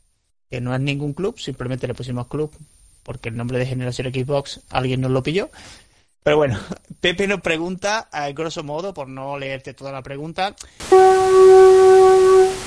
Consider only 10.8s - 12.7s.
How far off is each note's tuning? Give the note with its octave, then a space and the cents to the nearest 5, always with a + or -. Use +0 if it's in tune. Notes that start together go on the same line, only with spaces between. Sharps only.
F#4 +35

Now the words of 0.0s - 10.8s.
Que no es ningún club, simplemente le pusimos club porque el nombre de Generación Xbox alguien nos lo pilló. Pero bueno, Pepe nos pregunta, a grosso modo, por no leerte toda la pregunta,